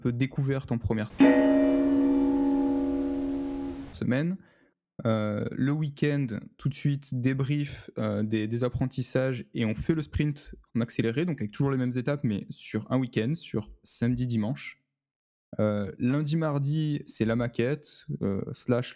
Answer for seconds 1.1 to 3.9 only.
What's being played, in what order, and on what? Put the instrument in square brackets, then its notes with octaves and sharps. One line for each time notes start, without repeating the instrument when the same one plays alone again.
[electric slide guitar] C#4 D4 F4 A4 B4 D#5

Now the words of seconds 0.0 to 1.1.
peu découvertes en première